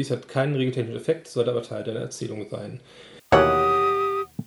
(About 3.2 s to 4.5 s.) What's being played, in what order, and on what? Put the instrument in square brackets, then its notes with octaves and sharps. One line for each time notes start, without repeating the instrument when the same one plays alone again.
[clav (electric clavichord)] D#2 B2 E3 [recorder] G4 [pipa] C#5 F#5 [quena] D#6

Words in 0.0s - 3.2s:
Dies hat keinen regeltechnischen Effekt, sollte aber Teil deiner Erzählung sein.